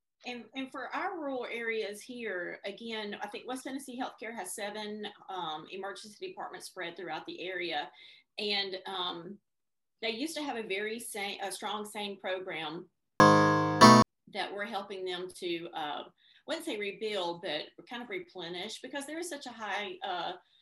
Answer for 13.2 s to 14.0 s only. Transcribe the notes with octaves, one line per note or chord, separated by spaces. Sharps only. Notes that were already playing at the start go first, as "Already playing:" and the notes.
Already playing: G#2 D#3 G#3
B2 A3 D#4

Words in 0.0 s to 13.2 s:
And, and for our rural areas here, again, I think West Tennessee Healthcare has seven um, emergency departments spread throughout the area. And um, they used to have a very sane, a strong, sane program